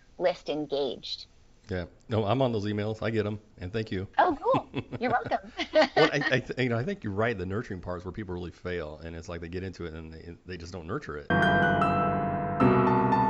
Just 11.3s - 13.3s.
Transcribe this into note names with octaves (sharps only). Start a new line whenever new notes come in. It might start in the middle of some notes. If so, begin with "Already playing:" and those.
Already playing: G1 F#2 E3 G6
G6
F#6
E6
C2 B2 E6
A5
A5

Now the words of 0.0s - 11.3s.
list engaged. Yeah. No, I'm on those emails. I get them, and thank you. Oh, cool. You're welcome. well, I, I, th- you know, I think you're right. The nurturing part is where people really fail, and it's like they get into it and they, they just don't nurture it.